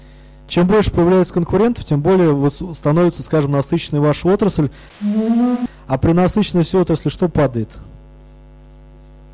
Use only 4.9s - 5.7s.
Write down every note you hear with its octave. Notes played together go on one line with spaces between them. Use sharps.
G#3
A3
A#3
B3